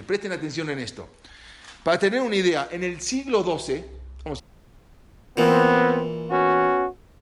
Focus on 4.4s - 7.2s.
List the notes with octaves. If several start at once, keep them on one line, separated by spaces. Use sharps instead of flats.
A#2 E3 B3 C4
B3 C#4 F#4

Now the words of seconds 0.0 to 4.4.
Presten atención en esto. Para tener una idea, en el siglo XII, estamos